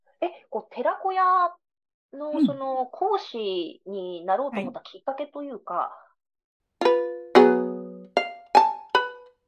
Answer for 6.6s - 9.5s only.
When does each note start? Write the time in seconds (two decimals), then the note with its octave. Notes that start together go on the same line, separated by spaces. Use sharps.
6.81 F4 B4
7.35 F#3 B3 G#4
8.17 F5
8.55 G#5 A5
8.95 B4 B5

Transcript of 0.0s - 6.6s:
え、こう、寺子屋うんの、その、講師になろうと思ったきっかけというか、